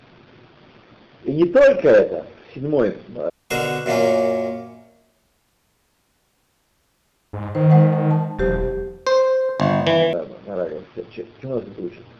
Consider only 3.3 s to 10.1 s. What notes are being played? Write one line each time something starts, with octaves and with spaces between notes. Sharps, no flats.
B2 D3 A#4 C5 F#5 C#6
F#2 A#2 A#3 C#4
G#2
D#3 C5
G#3 C5 F#5
A5
E1 F#3 G4 C5
C5
G1
E3